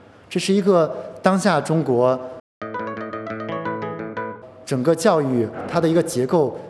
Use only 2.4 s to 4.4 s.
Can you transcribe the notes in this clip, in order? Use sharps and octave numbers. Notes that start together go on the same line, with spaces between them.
A2 D#5
B4
A2
C#5
A2 D#5
A2 D#5
A2 E5
D#5
E3 C#5
A2 B4
E3 G#4
A2
A2 B4